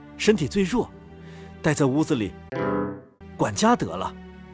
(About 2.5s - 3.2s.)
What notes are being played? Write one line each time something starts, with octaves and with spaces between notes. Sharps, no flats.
E2 G2 C3 E3